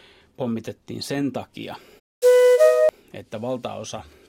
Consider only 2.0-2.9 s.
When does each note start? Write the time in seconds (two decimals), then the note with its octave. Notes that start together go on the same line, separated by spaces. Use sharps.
2.23 B4
2.59 D#5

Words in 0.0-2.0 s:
pommitettiin sen takia,